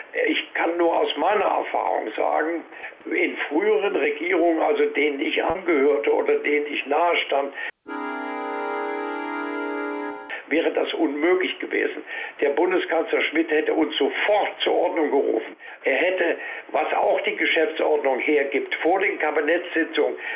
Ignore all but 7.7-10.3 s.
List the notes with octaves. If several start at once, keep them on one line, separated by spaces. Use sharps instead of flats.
C4 D4 E4 G#4 A#4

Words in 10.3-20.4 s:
wäre das unmöglich gewesen. Der Bundeskanzler Schmidt hätte uns sofort zur Ordnung gerufen. Er hätte, was auch die Geschäftsordnung hergibt, vor den Kabinettssitzungen